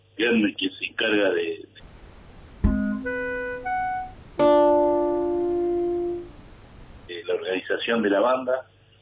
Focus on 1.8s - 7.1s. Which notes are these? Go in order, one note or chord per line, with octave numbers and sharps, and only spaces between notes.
G#3 C4
B4
F#5
D4 F4